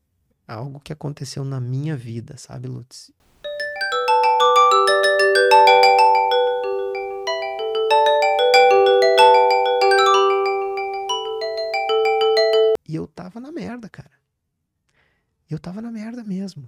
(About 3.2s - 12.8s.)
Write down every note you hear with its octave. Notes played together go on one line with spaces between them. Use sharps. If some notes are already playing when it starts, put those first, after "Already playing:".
D5
D5 A6
G5
G6
B4 E6
B4 A5
G5 A5
B4 D6
G5 D6
G4 E6
D5 A6
D5 A6
G4 A6
B4 G6
D5 A5
B4 G5
G5
G5 A5
G5
B4
B4
G4
B4
G5
G4
E5 B5
G5
A4
A4
D5 A5
D5
G5
B4
B4 G5
G4
B4
E5
B4 A5
G5
G5
B4
G4 G5
G6
G5 E6
D6
G4 B5
G5
G5
G4
G5
G5
A4 B5
A4
E5
E5
G5
A4
G5
A4
E5
A4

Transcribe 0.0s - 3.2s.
algo que aconteceu na minha vida, sabe, Lutz?